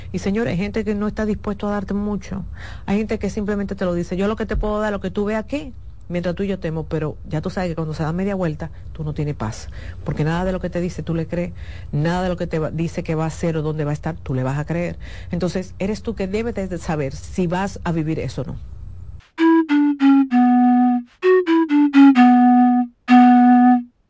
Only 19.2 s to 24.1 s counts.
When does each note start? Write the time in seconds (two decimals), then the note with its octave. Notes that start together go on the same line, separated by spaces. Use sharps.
19.38 E4
19.69 D4
20.00 C#4
20.31 B3
21.23 F#4
21.47 E4
21.69 D4
21.93 C#4
22.15 B3
23.09 B3